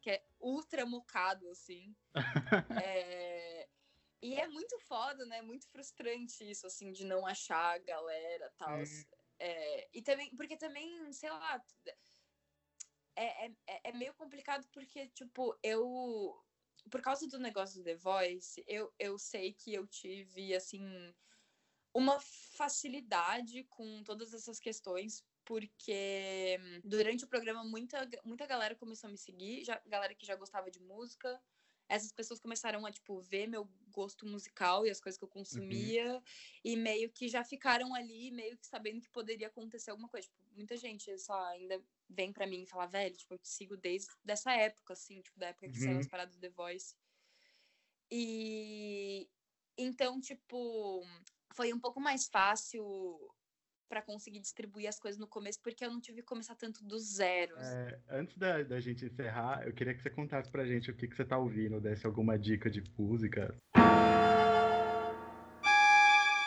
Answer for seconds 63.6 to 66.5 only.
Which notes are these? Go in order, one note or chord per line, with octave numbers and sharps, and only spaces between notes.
A#1 E2 G#2 A4 F5
G#5 D6